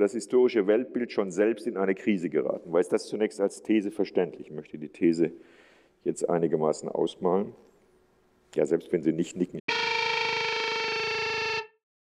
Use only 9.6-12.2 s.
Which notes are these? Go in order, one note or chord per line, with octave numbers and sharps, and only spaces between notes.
A4 A#4